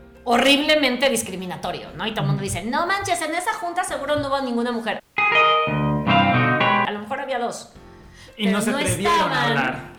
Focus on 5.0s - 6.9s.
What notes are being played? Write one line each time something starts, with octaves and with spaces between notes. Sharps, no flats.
G#4
A#4 D#5
D2
G2 C3 E3 C4 C5 F5
B2 D3 D#4 F#4
G#3 G4 B4 C#5